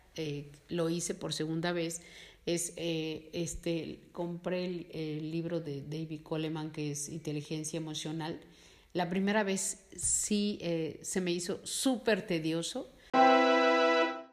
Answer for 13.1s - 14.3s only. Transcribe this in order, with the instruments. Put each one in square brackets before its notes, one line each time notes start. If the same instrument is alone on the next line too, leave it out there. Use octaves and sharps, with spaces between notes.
[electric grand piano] C4 G5 C6 [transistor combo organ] E4 B4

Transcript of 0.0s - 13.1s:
eh, lo hice por segunda vez, es eh, este, compré el, libro de David Coleman que es Inteligencia Emocional la primera vez sí eh, se me hizo súper tedioso,